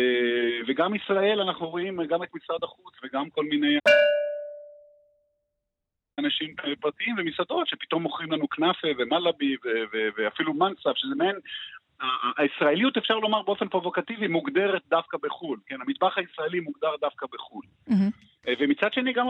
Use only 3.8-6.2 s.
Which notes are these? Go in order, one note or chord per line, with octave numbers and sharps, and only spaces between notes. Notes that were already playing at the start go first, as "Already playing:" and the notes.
D5 D#5 F#6 G#6 D7 F7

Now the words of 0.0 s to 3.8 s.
וגם ישראל, אנחנו רואים גם את משרד החוץ וגם כל מיני